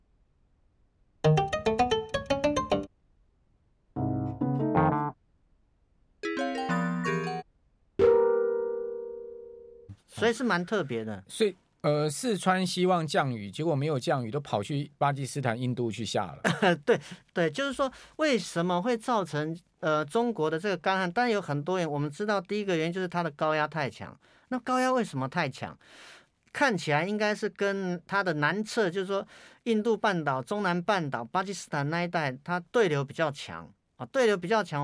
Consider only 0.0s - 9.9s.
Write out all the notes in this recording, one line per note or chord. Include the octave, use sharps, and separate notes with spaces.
D#3
G4
D#5
A3
B3
A4
C#5
C#4
D4
C5
G2
C2 G#2
C#3 B3
A3 D#4
F2 D#3
D3
E4 G#4
C4 C#5 F5
A#4 G5
F3 B3 D5 D#6 A6
E3 G4 G#4 A#4 C#6 A#6
G#4 F#5
G4 A#4 B4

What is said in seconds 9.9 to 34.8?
所以是蛮特别的。所以，呃，四川希望降雨，结果没有降雨，都跑去巴基斯坦、印度去下了。对对，就是说，为什么会造成呃中国的这个干旱？当然有很多原因。我们知道，第一个原因就是它的高压太强。那高压为什么太强？看起来应该是跟它的南侧，就是说印度半岛、中南半岛、巴基斯坦那一带，它对流比较强啊，对流比较强。